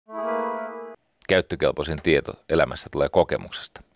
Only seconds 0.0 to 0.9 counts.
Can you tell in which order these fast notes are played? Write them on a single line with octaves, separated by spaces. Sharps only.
A3 E4 G#4 A#3 B4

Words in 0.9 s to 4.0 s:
käyttökelpoisin tieto elämässä tulee kokemuksesta.